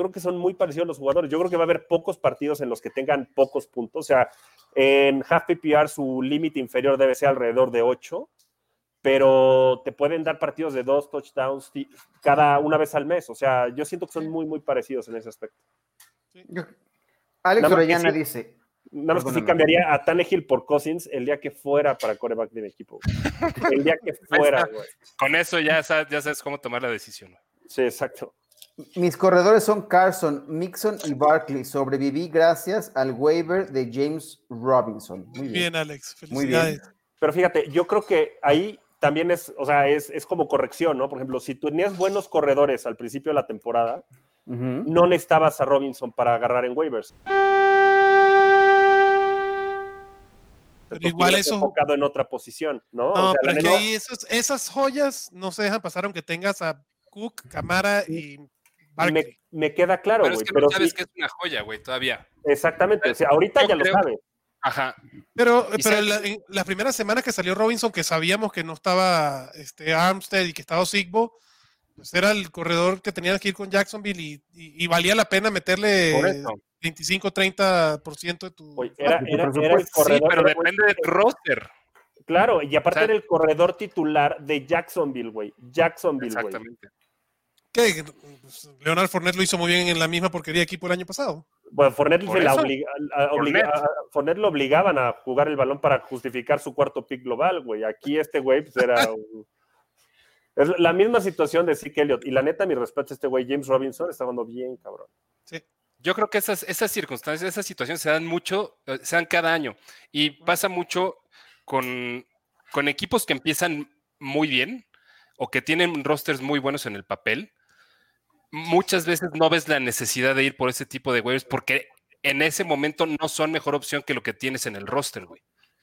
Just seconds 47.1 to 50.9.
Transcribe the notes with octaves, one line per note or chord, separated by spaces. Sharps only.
G4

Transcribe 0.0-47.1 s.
creo que son muy parecidos los jugadores. Yo creo que va a haber pocos partidos en los que tengan pocos puntos. O sea, en half PPR su límite inferior debe ser alrededor de 8, pero te pueden dar partidos de dos touchdowns cada una vez al mes. O sea, yo siento que son muy, muy parecidos en ese aspecto. Yo- Alex Orellana sí. dice, Nada más que sí cambiaría a Tannehill por Cousins el día que fuera para coreback de mi equipo. güey. El día que fuera, güey. Con eso ya sabes, ya sabes cómo tomar la decisión. güey. Sí, exacto. mis corredores son Carson, Mixon y Barkley. Sobreviví gracias al waiver de James Robinson. Muy bien. Bien, Alex. Muy bien. Felicidades. Pero fíjate, yo creo que ahí también es, o sea, es, es como corrección, ¿no? Por ejemplo, si tú tenías buenos corredores al principio de la temporada, Ujú. no necesitabas a Robinson para agarrar en waivers.